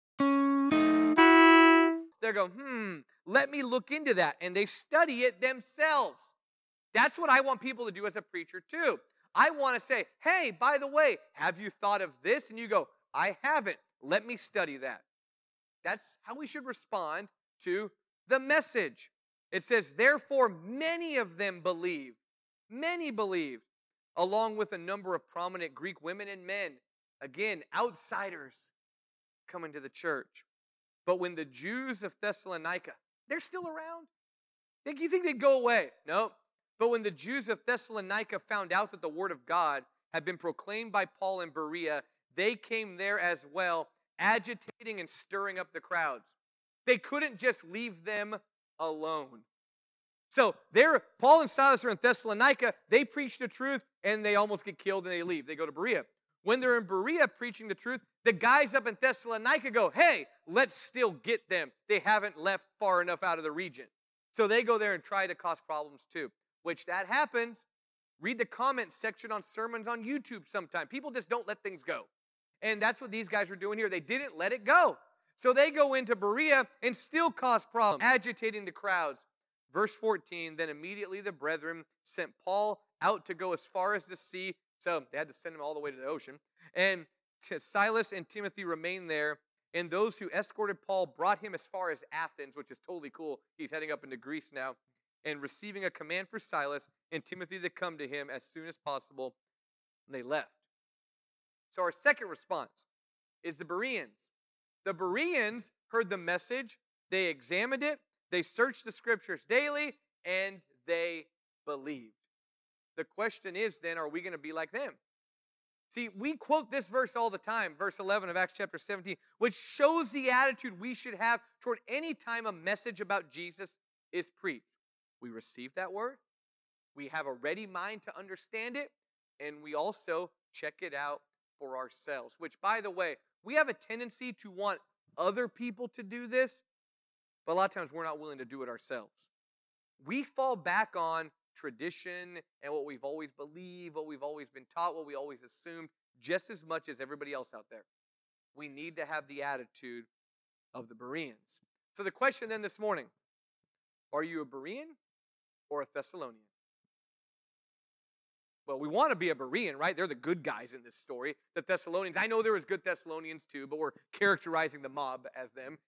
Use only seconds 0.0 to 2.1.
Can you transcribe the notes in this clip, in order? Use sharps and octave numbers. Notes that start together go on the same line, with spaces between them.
C#4
A3 D#4
E4 F#4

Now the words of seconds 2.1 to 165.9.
They're going, hmm, let me look into that. And they study it themselves. That's what I want people to do as a preacher too. I want to say, hey, by the way, have you thought of this? And you go, I haven't. Let me study that. That's how we should respond to the message. It says, Therefore, many of them believed. Many believed, along with a number of prominent Greek women and men. Again, outsiders coming to the church. But when the Jews of Thessalonica, they're still around. Think you think they'd go away? No. But when the Jews of Thessalonica found out that the word of God had been proclaimed by Paul in Berea, they came there as well, agitating and stirring up the crowds. They couldn't just leave them alone. So there, Paul and Silas are in Thessalonica. They preach the truth and they almost get killed and they leave. They go to Berea. When they're in Berea preaching the truth, the guys up in Thessalonica go, hey, let's still get them. They haven't left far enough out of the region. So they go there and try to cause problems too, which that happens. Read the comments section on sermons on YouTube sometime. People just don't let things go. And that's what these guys were doing here. They didn't let it go. So they go into Berea and still cause problems, agitating the crowds. Verse 14 Then immediately the brethren sent Paul out to go as far as the sea. So they had to send him all the way to the ocean. And Silas and Timothy remained there. And those who escorted Paul brought him as far as Athens, which is totally cool. He's heading up into Greece now. And receiving a command for Silas and Timothy to come to him as soon as possible, they left. So our second response is the Bereans. The Bereans heard the message, they examined it, they searched the scriptures daily, and they believed. The question is then, are we going to be like them? See, we quote this verse all the time, verse 11 of Acts chapter 17, which shows the attitude we should have toward any time a message about Jesus is preached. We receive that word, we have a ready mind to understand it, and we also check it out for ourselves. Which, by the way, we have a tendency to want other people to do this, but a lot of times we're not willing to do it ourselves. We fall back on tradition and what we've always believed, what we've always been taught, what we always assumed, just as much as everybody else out there. We need to have the attitude of the Bereans. So the question then this morning are you a Berean or a Thessalonian? Well, we want to be a Berean, right? They're the good guys in this story. The Thessalonians, I know there was good Thessalonians too, but we're characterizing the mob as them.